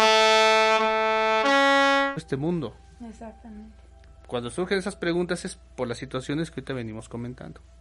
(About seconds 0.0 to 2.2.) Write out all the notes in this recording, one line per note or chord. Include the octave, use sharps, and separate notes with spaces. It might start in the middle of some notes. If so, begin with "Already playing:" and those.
Already playing: A3
A3
C#4